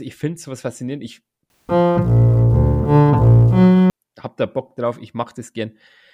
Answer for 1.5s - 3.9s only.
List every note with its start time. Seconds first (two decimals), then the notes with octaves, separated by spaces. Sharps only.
1.70 F3
2.02 A#1
2.51 D2
2.87 D3
3.18 A#1
3.55 F#3